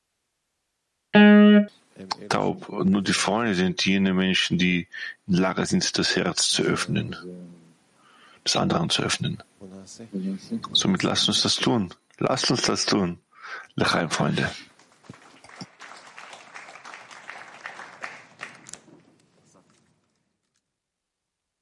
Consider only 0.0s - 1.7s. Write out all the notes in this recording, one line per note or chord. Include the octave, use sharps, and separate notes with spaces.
G#3